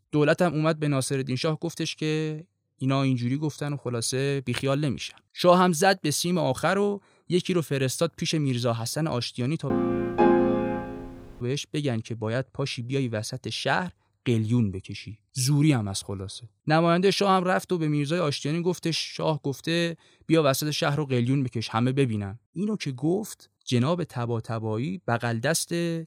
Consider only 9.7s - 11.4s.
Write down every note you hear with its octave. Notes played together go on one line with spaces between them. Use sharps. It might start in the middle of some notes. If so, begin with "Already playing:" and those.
Already playing: A#2 F3 G#3 C4
A#2 F3 G#3 C4 G#5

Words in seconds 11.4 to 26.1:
بهش بگن که باید پاشی بیای وسط شهر قلیون بکشی. زوری هم از خلاصه. نماینده شاه هم رفت و به میرزای آشتیانی گفتش شاه گفته بیا وسط شهر رو قلیون بکش همه ببینن. اینو که گفت جناب تبا تبایی بغل دست